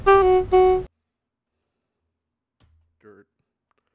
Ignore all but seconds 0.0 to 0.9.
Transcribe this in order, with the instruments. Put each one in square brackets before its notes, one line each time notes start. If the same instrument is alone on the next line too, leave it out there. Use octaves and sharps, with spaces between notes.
[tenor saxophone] G4
F#4
F#4